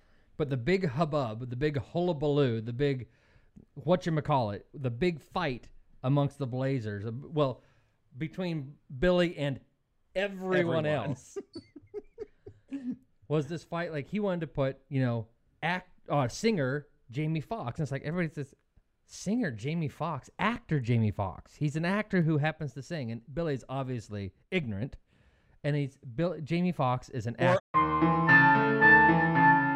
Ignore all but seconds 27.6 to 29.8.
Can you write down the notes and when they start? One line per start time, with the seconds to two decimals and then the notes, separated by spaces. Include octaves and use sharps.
27.74 D#2 C6
28.02 E3
28.28 C#3 A5
28.55 A3
28.81 D#2 A5
29.08 E3
29.35 C#3 A5